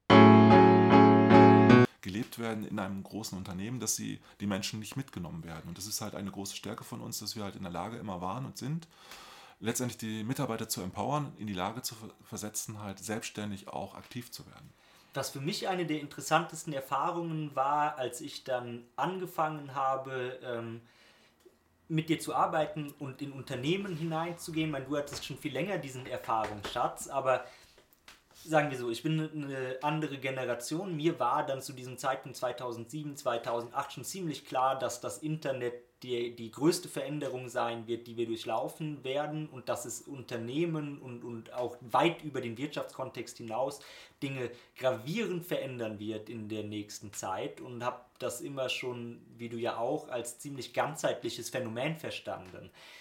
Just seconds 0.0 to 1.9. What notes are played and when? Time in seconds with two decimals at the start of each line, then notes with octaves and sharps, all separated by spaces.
0.10 A2 F#3 C#4 G#4
0.50 A2 F#3 C#4 G#4
0.90 A2 F#3 C#4 G#4
1.30 A2 F#3 C#4 G#4
1.70 B2